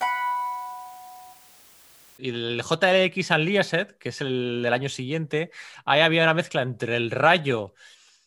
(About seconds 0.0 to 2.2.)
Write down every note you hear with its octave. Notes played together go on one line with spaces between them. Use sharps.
F#5 B5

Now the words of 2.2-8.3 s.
Y el JLX Unleashed, que es el del año siguiente, ahí había una mezcla entre el rayo